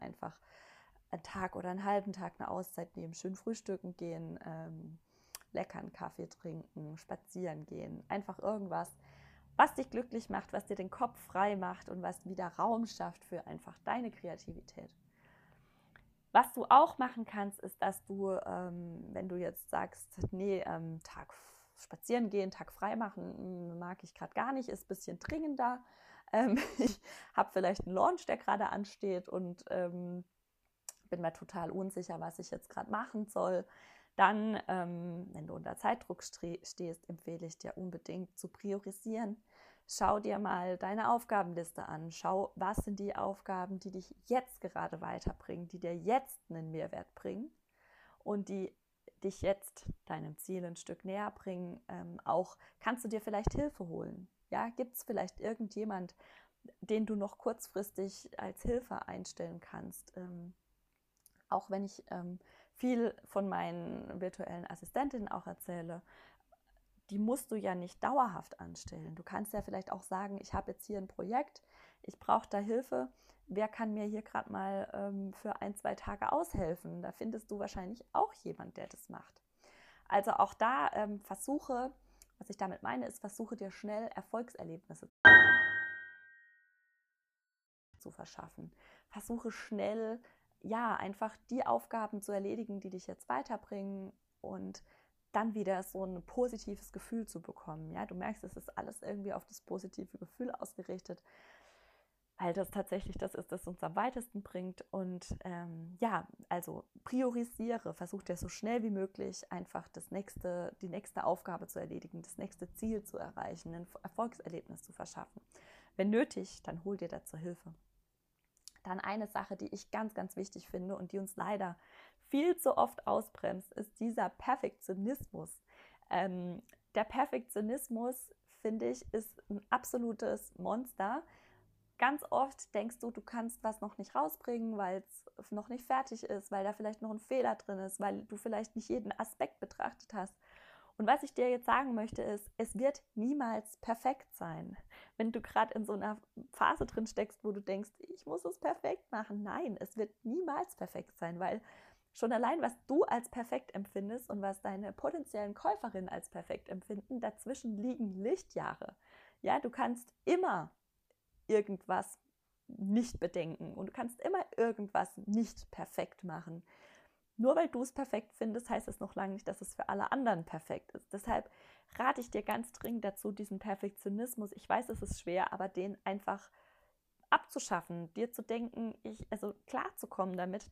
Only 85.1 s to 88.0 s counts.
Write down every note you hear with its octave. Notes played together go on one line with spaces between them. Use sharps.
G6 A#6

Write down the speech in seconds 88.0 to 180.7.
zu verschaffen. Versuche schnell, ja, einfach die Aufgaben zu erledigen, die dich jetzt weiterbringen und dann wieder so ein positives Gefühl zu bekommen. Ja, du merkst, es ist alles irgendwie auf das positive Gefühl ausgerichtet, weil das tatsächlich das ist, das uns am weitesten bringt. Und ähm, ja, also priorisiere, versuch dir so schnell wie möglich einfach das nächste, die nächste Aufgabe zu erledigen, das nächste Ziel zu erreichen, ein Erfolgserlebnis zu verschaffen. Wenn nötig, dann hol dir dazu Hilfe. Dann eine Sache, die ich ganz, ganz wichtig finde und die uns leider viel zu oft ausbremst, ist dieser Perfektionismus. Ähm, der Perfektionismus, finde ich, ist ein absolutes Monster. ganz oft denkst du, du kannst was noch nicht rausbringen, weil es noch nicht fertig ist, weil da vielleicht noch ein Fehler drin ist, weil du vielleicht nicht jeden Aspekt betrachtet hast. Und was ich dir jetzt sagen möchte, ist, es wird niemals perfekt sein. Wenn du gerade in so einer Phase drin steckst, wo du denkst, ich muss es perfekt machen. Nein, es wird niemals perfekt sein, weil schon allein, was du als perfekt empfindest und was deine potenziellen Käuferinnen als perfekt empfinden, dazwischen liegen Lichtjahre. Ja, du kannst immer irgendwas nicht bedenken und du kannst immer irgendwas nicht perfekt machen. Nur weil du es perfekt findest, heißt es noch lange nicht, dass es für alle anderen perfekt ist. Deshalb rate ich dir ganz dringend dazu, diesen Perfektionismus, ich weiß, es ist schwer, aber den einfach abzuschaffen, dir zu denken, ich, also klar zu kommen damit,